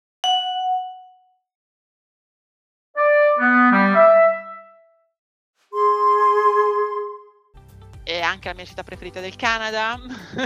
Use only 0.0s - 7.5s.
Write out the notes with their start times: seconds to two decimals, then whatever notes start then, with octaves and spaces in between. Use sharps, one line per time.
0.24 F#5
2.96 D5
3.39 B3
3.72 G3
3.95 E5
5.73 G#4 C6